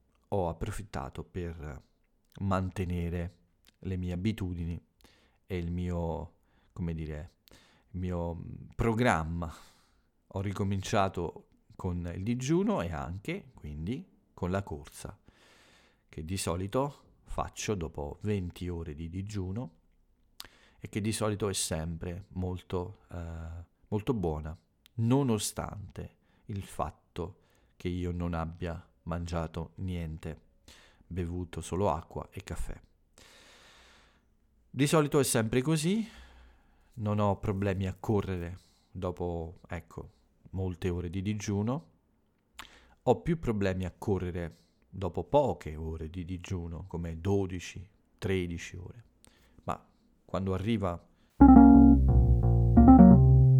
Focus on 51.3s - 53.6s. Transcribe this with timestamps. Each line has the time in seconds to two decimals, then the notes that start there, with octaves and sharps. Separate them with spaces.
51.40 C2 C#4
51.48 C4
51.56 A#3 C#4
51.74 C2
52.08 A#1
52.43 A#1
52.76 C#2 A#3
52.88 C4
52.99 F#3 A#3
53.10 C3